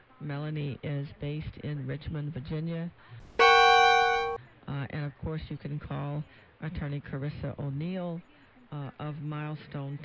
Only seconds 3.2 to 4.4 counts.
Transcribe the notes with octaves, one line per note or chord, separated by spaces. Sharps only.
A#4 F#5 G5 C#6